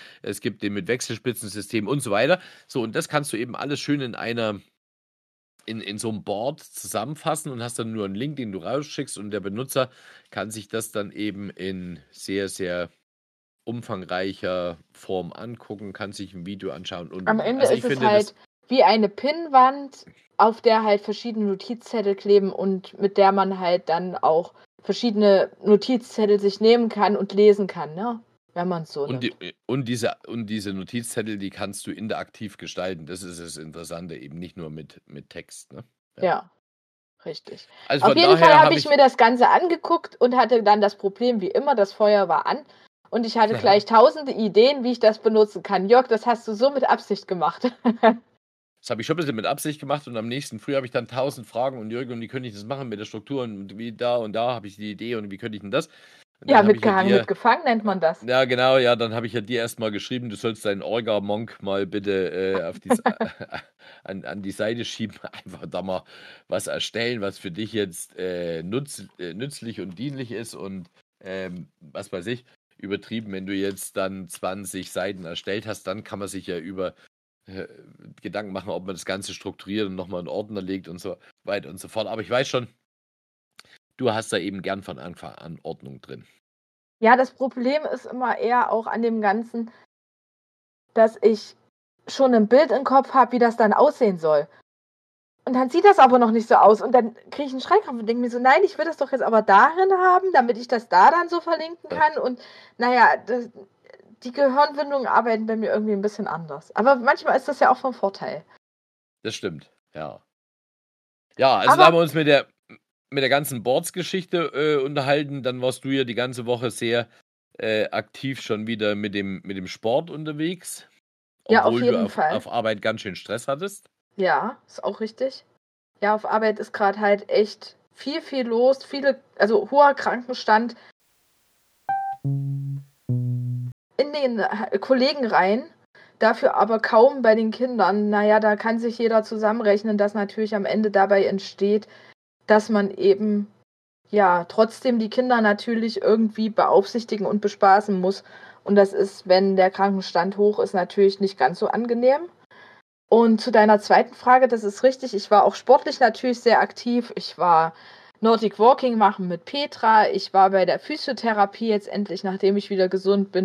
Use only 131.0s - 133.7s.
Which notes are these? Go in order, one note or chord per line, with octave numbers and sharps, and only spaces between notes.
G5
C#3
B2